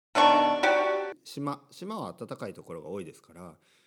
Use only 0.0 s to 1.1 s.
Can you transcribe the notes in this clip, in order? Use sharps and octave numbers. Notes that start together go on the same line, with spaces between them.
B2 D#3 D4 C#6
F#4 G4 D5